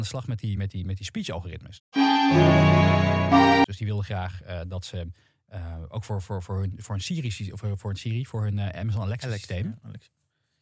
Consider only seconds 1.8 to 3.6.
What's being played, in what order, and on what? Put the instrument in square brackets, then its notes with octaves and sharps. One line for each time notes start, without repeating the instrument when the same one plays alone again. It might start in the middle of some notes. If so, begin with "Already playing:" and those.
[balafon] C#4 [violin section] G#4 G5 A5
[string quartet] F#2 B2 G#3 [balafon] D#3 F4 [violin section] E4 C#5
[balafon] C#4 F5 D6 [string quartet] G4 [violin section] A#4 G5 A#5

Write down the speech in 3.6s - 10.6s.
Dus die wilden graag eh, dat ze ook voor, voor, voor, hun, voor een Siri, of voor een Siri, voor hun Amazon Alexa, systeem, ja, Alexa.